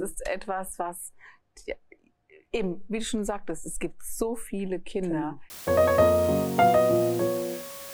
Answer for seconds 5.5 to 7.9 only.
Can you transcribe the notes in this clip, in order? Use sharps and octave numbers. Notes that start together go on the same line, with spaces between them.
F2 F3 B3 C#5
D#5
C#5
F2 F3 A#3 D#5
C#3 F#3 A#3
A#2 F#3 B3 F5
D#5
A#2 F3 B3
F3 B3 C#5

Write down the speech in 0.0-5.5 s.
Das ist etwas, was die, eben, wie du schon sagtest, es gibt so viele Kinder, Genau.